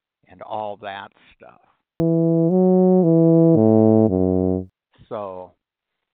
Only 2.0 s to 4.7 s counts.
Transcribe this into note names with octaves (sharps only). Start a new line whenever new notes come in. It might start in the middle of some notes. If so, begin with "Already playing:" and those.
Already playing: E3
F#3
E3
A2
F#2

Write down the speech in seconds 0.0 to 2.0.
and all that stuff.